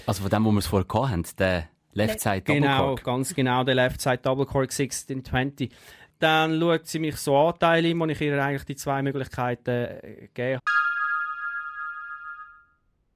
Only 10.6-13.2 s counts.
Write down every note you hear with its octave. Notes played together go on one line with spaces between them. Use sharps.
D#6 F6 G#6